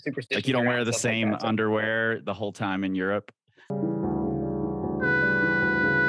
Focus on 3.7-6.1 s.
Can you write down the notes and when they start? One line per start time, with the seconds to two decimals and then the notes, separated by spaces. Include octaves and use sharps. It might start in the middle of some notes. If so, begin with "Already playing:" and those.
Already playing: C#3 G3
3.83 E3
4.03 D2
4.23 C#3
4.42 G3
4.63 E3
4.83 D2
5.02 C#3 B4
5.22 G3
5.42 E3
5.62 D2
5.83 C#3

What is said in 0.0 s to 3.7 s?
superstitions. like you don't wear the like same so- underwear the whole time in Europe.